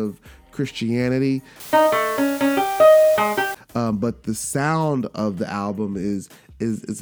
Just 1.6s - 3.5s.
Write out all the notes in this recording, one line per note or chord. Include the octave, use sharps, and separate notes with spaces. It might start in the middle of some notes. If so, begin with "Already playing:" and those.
D#4
A3
C#4
C#4
G4
D#5
G#3
G4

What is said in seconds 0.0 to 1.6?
of Christianity,